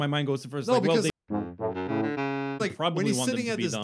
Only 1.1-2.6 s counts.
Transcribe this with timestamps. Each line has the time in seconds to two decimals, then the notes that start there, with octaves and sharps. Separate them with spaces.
1.31 F2 G#2
1.60 F#2 A2
1.74 F#2
1.88 A2 C#3
2.03 D3
2.17 C#3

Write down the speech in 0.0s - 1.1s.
my mind goes to first. No, like, well, because they